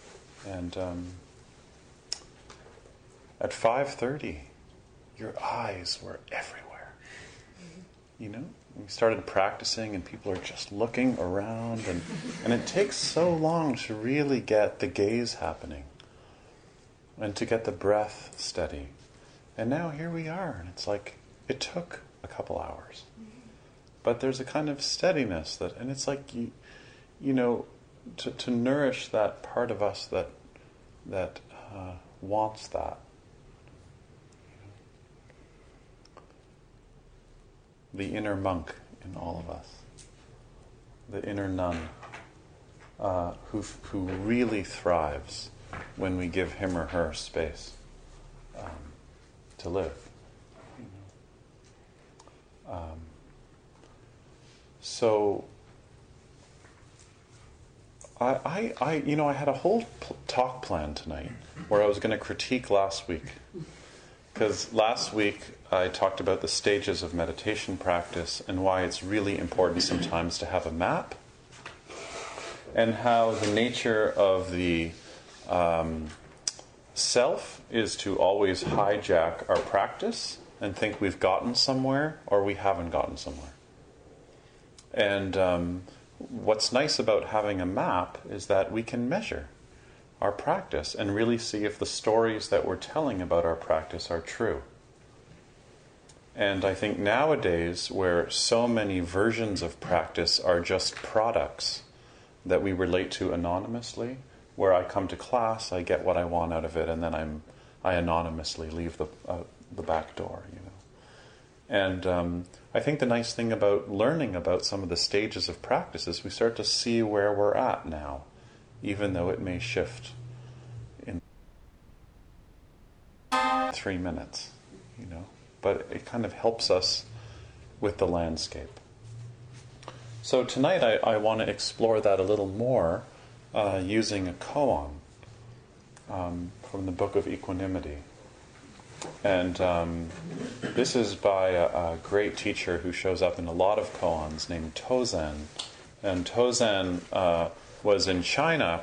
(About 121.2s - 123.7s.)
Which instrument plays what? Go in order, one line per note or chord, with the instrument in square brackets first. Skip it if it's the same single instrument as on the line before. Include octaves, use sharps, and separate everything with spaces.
[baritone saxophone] C4 [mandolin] C5 D#5 A5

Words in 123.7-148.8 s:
three minutes, you know. But it kind of helps us with the landscape. So tonight I, I want to explore that a little more uh, using a koan um, from the Book of Equanimity. And um, this is by a, a great teacher who shows up in a lot of koans named Tozan. And Tozan uh, was in China